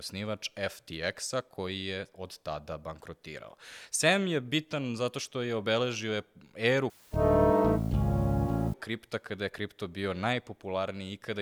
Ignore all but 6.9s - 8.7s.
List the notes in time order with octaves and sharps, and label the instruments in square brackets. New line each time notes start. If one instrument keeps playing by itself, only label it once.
[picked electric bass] D1 [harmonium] G2 A3 D#4
[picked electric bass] A1
[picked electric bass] G#1 C#2 [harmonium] A#2 C#4
[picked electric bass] A1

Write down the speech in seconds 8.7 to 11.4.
kripta kada je kripto bio najpopularniji ikada